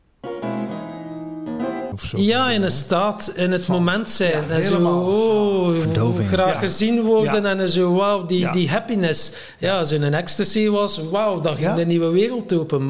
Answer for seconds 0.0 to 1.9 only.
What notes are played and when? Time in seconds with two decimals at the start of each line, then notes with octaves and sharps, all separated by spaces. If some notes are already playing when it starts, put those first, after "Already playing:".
0.23 C#4 F4 A#4
0.42 B2 G#3 C4 C#4 E4
0.69 E3 D#4
1.46 D#2
1.59 B3 E4 G4 C5